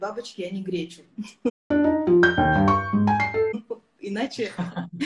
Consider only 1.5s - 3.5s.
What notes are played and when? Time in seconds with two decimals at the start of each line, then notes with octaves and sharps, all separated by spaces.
1.70 D4
1.84 D#4
2.07 F3
2.23 G6
2.38 D#2
2.55 G2
2.68 C#6
2.93 G#2
3.07 G#5
3.20 C7
3.34 A4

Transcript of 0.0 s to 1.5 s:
бабочки, а не гречу.